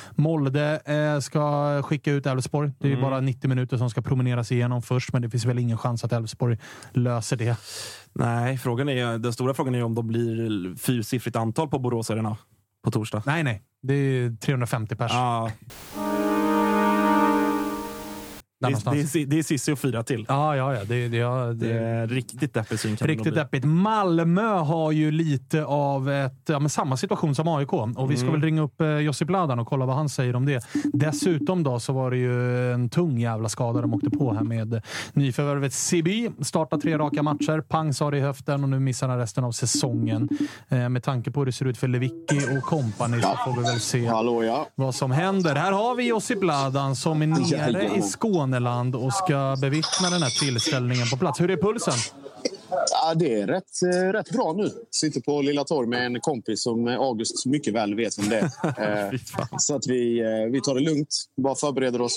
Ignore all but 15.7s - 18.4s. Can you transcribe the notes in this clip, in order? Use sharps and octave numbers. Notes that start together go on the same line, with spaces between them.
G#3 D4 D#4 A#4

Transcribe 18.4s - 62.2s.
det, det, det är Cissi och fyra till. Ja, ja, ja. Det, det, ja, det, Det är riktigt deppig syn. Riktigt deppigt. Malmö har ju lite av ett, ja, men samma situation som AIK. Och vi ska Mm. väl ringa upp eh, Josip Ladan och kolla vad han säger om det. Dessutom då så var det ju en tung jävla skada de åkte på här med nyförvärvet Siby. Startar tre raka matcher. Pang sa det i höften och nu missar han resten av säsongen. Eh, med tanke på hur det ser ut för Lewicki och kompani så får vi väl se Hallå ja. vad som händer. Här har vi Josip Ladan som är nere i Skåneland och ska bevittna den här tillställningen på plats. Hur är pulsen? Ja, det är rätt, eh, rätt bra nu. Sitter på Lilla Torg med en kompis som eh, August mycket väl vet vem det. Eh, så att vi, vi tar det lugnt. Bara förbereder oss.